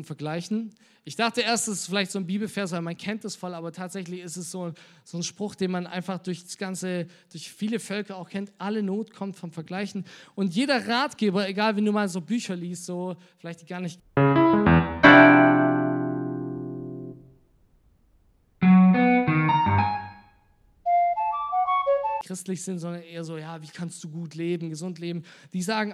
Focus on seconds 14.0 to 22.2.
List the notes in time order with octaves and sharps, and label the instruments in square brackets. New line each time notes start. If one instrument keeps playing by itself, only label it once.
[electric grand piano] C#3
E4
G#3
E2
[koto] C3 F3 D4 E4 F#4 G5
[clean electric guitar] F#3
B3
D#3
A#5
G2
G#5
[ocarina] F5
A5
D6
F#5
C#6
C#5
A5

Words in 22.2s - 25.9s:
christlich sind, sondern eher so, ja, wie kannst du gut leben, gesund leben, die sagen